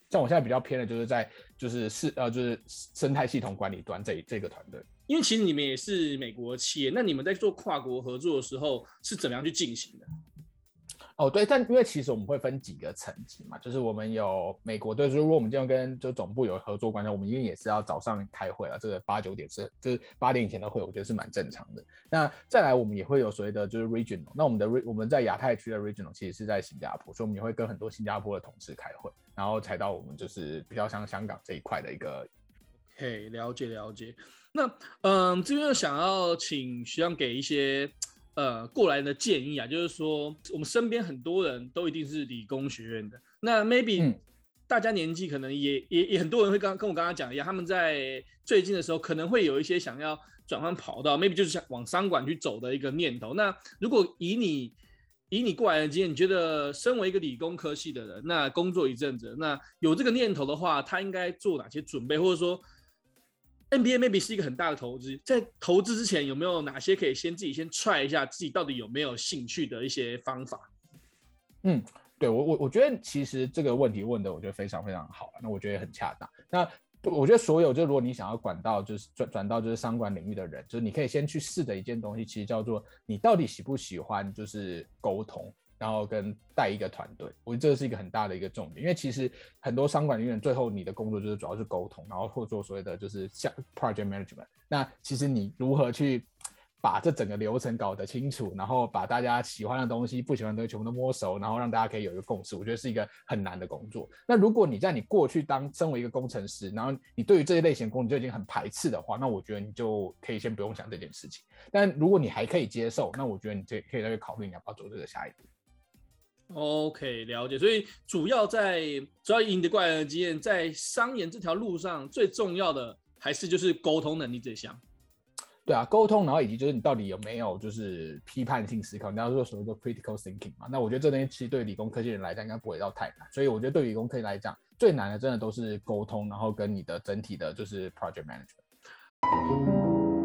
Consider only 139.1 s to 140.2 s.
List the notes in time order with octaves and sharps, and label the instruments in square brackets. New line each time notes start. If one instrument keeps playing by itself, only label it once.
[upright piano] B5
E2 A#5
C#3
G3
E3